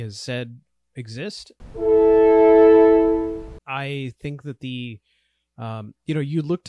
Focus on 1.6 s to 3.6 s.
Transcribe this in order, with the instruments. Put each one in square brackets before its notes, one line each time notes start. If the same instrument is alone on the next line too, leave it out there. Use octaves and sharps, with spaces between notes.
[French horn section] E4 A4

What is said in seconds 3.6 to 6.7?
I think that the, um, you know, you looked